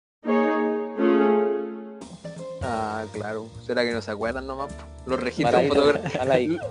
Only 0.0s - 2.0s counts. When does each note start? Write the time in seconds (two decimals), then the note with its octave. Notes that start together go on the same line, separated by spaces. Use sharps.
0.25 A#3 D#4 G#4 C#5
0.99 A3 C#4 F4 G#4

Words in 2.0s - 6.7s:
weón. ah, claro. ¿Será que no se acuerdan nomás? Los registros, Mal ahí, fotogra- mal ahí.